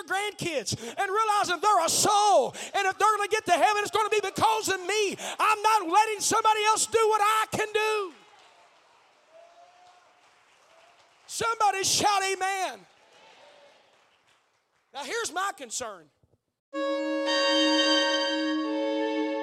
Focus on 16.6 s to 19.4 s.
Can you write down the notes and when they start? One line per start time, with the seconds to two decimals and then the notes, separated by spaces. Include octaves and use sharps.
16.74 D#4 C#5
17.27 A#5 G6
18.65 A4 C#5